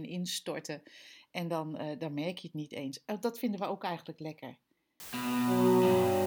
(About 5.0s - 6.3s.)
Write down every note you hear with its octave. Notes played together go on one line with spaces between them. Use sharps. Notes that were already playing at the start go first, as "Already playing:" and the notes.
B2
F#3
G2